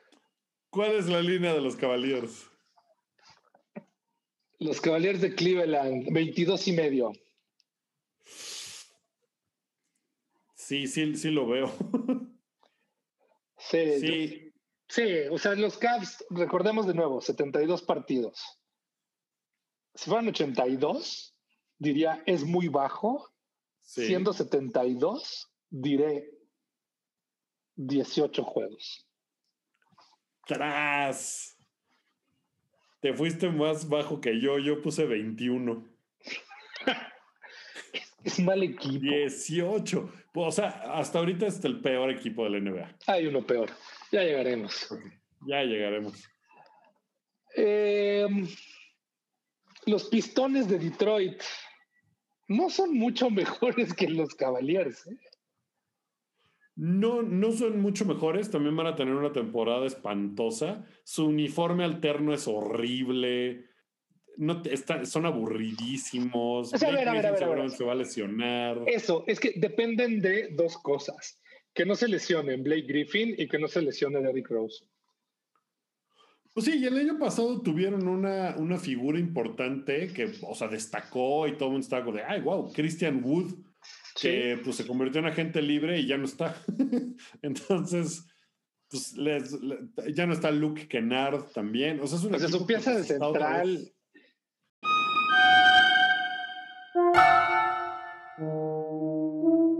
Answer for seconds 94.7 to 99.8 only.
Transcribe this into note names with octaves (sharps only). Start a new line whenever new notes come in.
D#6
F#5 G6
F4
F5 F#5 A5 E6
D#3
D#4
E4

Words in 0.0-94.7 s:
¿Cuál es la línea de los Cavaliers? Los Cavaliers de Cleveland, 22 y medio. Sí, sí, sí lo veo. Sí, sí. sí, o sea, los Cavs, recordemos de nuevo, 72 partidos. Si fueran 82, diría es muy bajo. Siendo 72, diré 18 juegos. ¡Tras! Te fuiste más bajo que yo, yo puse 21. es mal equipo. 18. O sea, hasta ahorita es el peor equipo de la NBA. Hay uno peor. Ya llegaremos. Ya llegaremos. Em, los pistones de Detroit no son mucho mejores que los Cavaliers. ¿eh? No, no son mucho mejores. También van a tener una temporada espantosa. Su uniforme alterno es horrible no son aburridísimos. a ver, a ver, a ver, se va a lesionar. Eso, es que dependen de dos cosas. Que no se lesionen Blake Griffin y que no se lesione Derrick Rose. Pues sí, y el año pasado tuvieron una, una figura importante que, o sea, destacó y todo el mundo estaba como de, ay, wow, Christian Wood, que pues se convirtió en agente libre y ya no está. Entonces, pues ya no está Luke Kennard también. O sea, es una su pieza de central